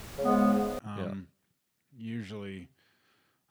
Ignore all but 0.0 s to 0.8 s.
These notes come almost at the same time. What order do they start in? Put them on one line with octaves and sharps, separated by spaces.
C#3 G#3 B3 G#2